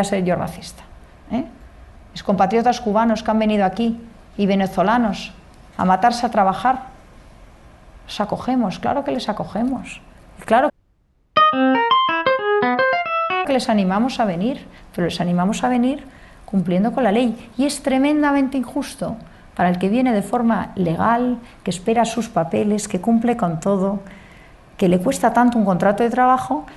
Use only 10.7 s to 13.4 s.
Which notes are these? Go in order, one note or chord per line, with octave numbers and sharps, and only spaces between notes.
D#5
C4
A#4
C6
E4
C5
G#4
B3
C5
F5
E5
F#4